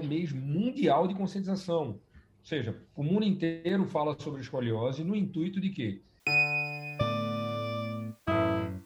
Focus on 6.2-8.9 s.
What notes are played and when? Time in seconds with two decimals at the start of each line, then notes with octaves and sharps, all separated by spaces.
6.27 D3 D#7
7.00 A2 A3 B3 D5
8.27 A1 F#2 E4 E5 D#6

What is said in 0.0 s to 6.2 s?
é um mês mundial de conscientização. Ou seja, o mundo inteiro fala sobre escoliose no intuito de quê?